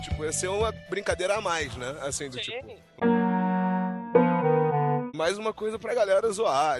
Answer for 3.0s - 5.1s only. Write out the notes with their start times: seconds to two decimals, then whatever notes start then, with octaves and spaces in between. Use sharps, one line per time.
3.01 F#3 A#3
4.14 F3 B3
4.42 D#3
4.71 D3